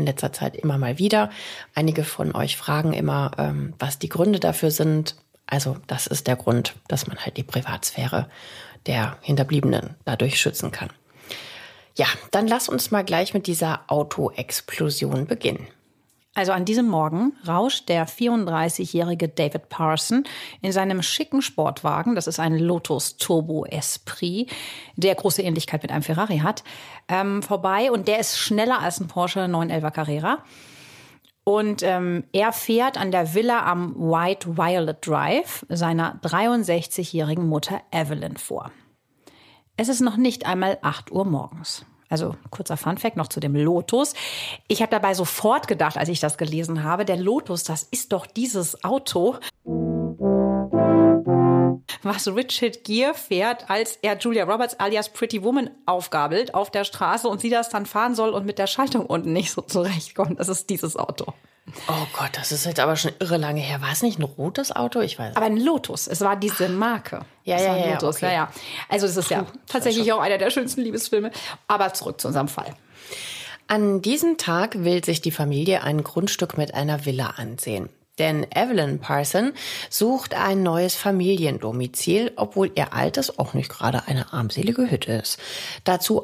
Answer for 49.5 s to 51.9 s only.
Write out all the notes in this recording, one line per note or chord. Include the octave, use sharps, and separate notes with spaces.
E2 E3 A#3 E4
C2 C3 G3
A2 E3 G3 C4 E4
C3 F3 C4 F4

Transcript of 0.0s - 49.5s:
in letzter Zeit immer mal wieder. Einige von euch fragen immer, ähm, was die Gründe dafür sind. Also das ist der Grund, dass man halt die Privatsphäre der Hinterbliebenen dadurch schützen kann. Ja, dann lass uns mal gleich mit dieser Autoexplosion beginnen. Also an diesem Morgen rauscht der 34-jährige David Parson in seinem schicken Sportwagen, das ist ein Lotus Turbo Esprit, der große Ähnlichkeit mit einem Ferrari hat, ähm, vorbei und der ist schneller als ein Porsche 911 Carrera. Und ähm, er fährt an der Villa am White Violet Drive seiner 63-jährigen Mutter Evelyn vor. Es ist noch nicht einmal 8 Uhr morgens. Also kurzer Funfact noch zu dem Lotus. Ich habe dabei sofort gedacht, als ich das gelesen habe, der Lotus, das ist doch dieses Auto,